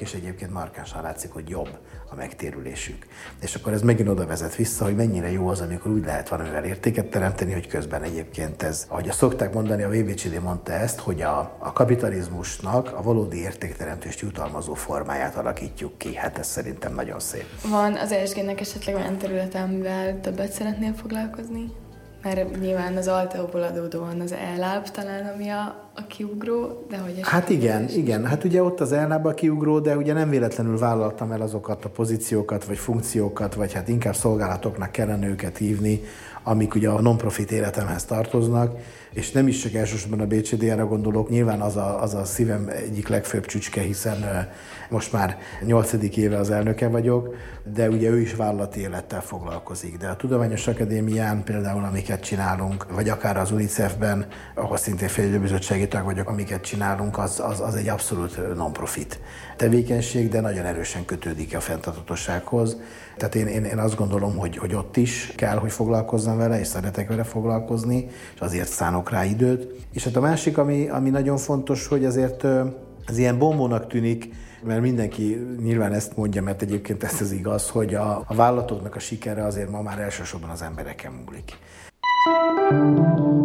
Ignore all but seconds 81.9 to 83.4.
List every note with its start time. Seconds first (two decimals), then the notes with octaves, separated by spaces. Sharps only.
82.04 B5
82.26 E4
82.57 G4
82.71 D3
82.97 E3
83.18 D3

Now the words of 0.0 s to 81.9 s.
és egyébként markánsan látszik, hogy jobb a megtérülésük. És akkor ez megint oda vezet vissza, hogy mennyire jó az, amikor úgy lehet valamivel értéket teremteni, hogy közben egyébként ez, ahogy a szokták mondani, a VVCD mondta ezt, hogy a, a kapitalizmusnak a valódi értékteremtést jutalmazó formáját alakítjuk ki. Hát ez szerintem nagyon szép. Van az ESG-nek esetleg olyan terület, amivel többet szeretnél foglalkozni? Mert nyilván az Alteóból adódóan az elláb talán, ami a, a kiugró, de hogy... Hát igen, is. igen. Hát ugye ott az elláb a kiugró, de ugye nem véletlenül vállaltam el azokat a pozíciókat, vagy funkciókat, vagy hát inkább szolgálatoknak kellene őket hívni, amik ugye a non-profit életemhez tartoznak, és nem is csak elsősorban a BCD-re gondolok, nyilván az a, az a szívem egyik legfőbb csücske, hiszen most már nyolcadik éve az elnöke vagyok, de ugye ő is vállalati élettel foglalkozik. De a Tudományos Akadémián például, amiket csinálunk, vagy akár az UNICEF-ben, ahol szintén félidőbizottsági tag vagyok, amiket csinálunk, az, az, az egy abszolút non-profit tevékenység, de nagyon erősen kötődik a fenntartatossághoz. Tehát én, én, én azt gondolom, hogy, hogy ott is kell, hogy foglalkozzam vele, és szeretek vele foglalkozni, és azért szánok rá időt. És hát a másik, ami, ami nagyon fontos, hogy azért ez ilyen bombónak tűnik, mert mindenki nyilván ezt mondja, mert egyébként ez az igaz, hogy a, a vállalatoknak a sikere azért ma már elsősorban az embereken múlik.